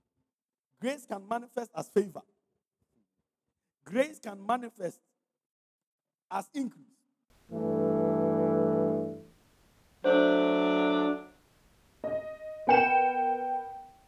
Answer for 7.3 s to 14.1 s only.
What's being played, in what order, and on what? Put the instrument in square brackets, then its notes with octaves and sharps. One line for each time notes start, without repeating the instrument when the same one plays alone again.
[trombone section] G2 E3 A3
[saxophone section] F#3 A3 D4 [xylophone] C5
[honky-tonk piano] D#5
B3 A#4 G5 C#7 E7